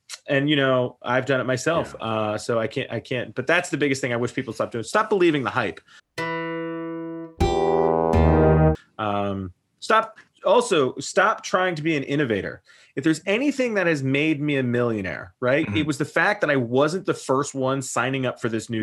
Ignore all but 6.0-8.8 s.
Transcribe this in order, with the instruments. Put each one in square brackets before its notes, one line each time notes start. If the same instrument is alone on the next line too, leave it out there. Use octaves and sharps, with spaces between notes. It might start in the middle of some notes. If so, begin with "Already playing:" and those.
[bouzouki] E3
[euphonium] E2 [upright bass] F4 [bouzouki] G4
[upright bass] D#2 [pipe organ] D#3 [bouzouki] F3 G4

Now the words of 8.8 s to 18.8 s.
um, stop also stop trying to be an innovator. If there's anything that has made me a millionaire, right? Mm-hmm. It was the fact that I wasn't the first one signing up for this new